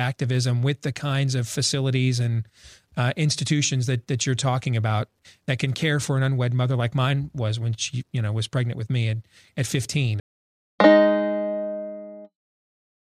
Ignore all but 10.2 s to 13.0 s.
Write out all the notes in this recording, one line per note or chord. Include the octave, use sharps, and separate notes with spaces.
G#3 D#4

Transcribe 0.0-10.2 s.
activism with the kinds of facilities and uh, institutions that, that you're talking about that can care for an unwed mother like mine was when she you know was pregnant with me at, at 15.